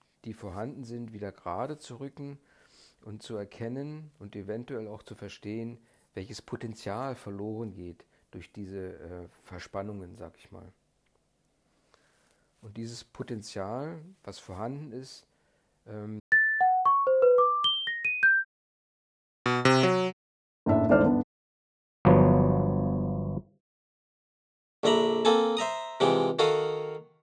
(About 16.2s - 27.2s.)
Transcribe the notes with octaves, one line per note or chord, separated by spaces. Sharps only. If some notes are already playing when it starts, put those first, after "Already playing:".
A6
F#5
C#6
C5
B4
D6
G7
A#6
D#7
G6
B2
C3
F#3
F#1 A2 D4 E5
G#1 D2 E3 C5 D5 F6
G1 B3 D4
G1 F3 F#3 B3
A#1 D3 E5 A#5 B5
A#3 C4 A4 G#5 A5
C5 E5 A#5 D#6
C3 E3 F3 G#3 G5
D#3 F#4 A4 F5 D#6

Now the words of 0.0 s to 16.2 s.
die vorhanden sind, wieder gerade zu rücken und zu erkennen und eventuell auch zu verstehen, welches Potenzial verloren geht durch diese äh, Verspannungen, sag ich mal. Und dieses Potenzial, was vorhanden ist,